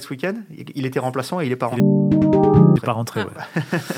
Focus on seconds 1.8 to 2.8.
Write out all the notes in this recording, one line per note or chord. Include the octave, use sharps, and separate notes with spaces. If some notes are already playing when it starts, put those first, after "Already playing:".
Already playing: D3 G3 A#3 D4
D#4
D#4
G4
G#4
D3 F3 G#3